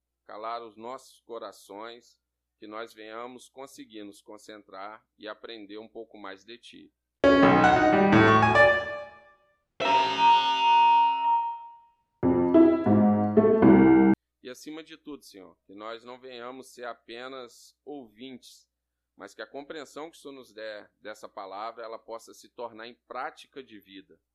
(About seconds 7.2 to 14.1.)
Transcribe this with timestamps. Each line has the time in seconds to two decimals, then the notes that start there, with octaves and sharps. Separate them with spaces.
7.24 C#4
7.43 B1
7.64 F#5
7.76 D#4
7.93 G3
8.13 A2
8.28 C#6
8.42 G#5
8.55 D5
9.82 E5 A#5
12.23 F2
12.54 E4
12.86 G#2
13.37 A3
13.62 C2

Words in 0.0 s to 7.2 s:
calar os nossos corações, que nós venhamos conseguir nos concentrar e aprender um pouco mais de Ti.